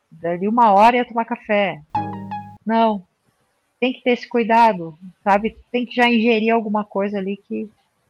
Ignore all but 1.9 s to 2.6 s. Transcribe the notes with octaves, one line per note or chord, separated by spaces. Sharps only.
G#2 D#3 G3 G#5
A#5
G#5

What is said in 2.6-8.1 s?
Não, tem que ter esse cuidado, sabe? Tem que já ingerir alguma coisa ali que,